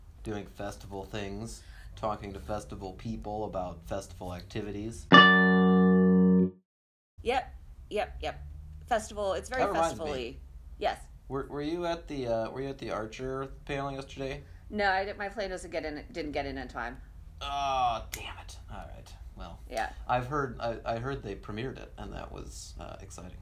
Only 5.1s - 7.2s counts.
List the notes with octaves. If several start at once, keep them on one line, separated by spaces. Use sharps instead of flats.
F#2 D5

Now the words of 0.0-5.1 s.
doing festival things, talking to festival people about festival activities.